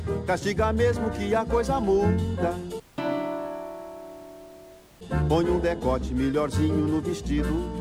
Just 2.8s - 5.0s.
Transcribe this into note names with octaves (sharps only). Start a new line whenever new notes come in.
F#3 D4 E4